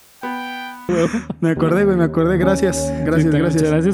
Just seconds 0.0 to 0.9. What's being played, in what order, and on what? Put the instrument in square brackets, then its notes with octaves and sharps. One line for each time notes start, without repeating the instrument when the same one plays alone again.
[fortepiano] B3 [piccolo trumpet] G5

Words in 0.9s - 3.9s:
Me acordé, güey, me acordé. Gracias, Sí, gracias, también, gracias. Muchas gracias.